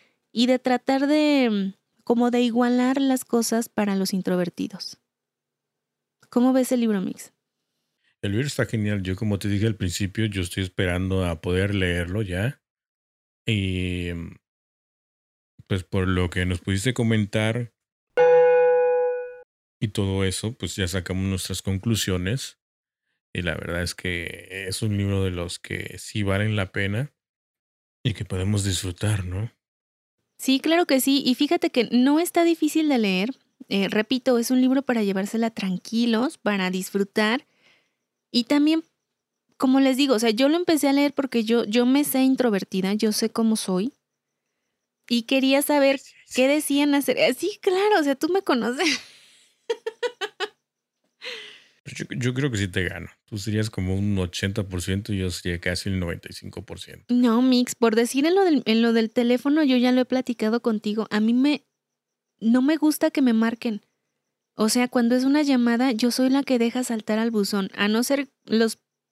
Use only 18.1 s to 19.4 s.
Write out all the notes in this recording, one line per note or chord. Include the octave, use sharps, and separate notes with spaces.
B4 G#5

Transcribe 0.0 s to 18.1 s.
y de tratar de como de igualar las cosas para los introvertidos. ¿Cómo ves el libro Mix? El libro está genial. Yo, como te dije al principio, yo estoy esperando a poder leerlo ya. Y pues por lo que nos pudiste comentar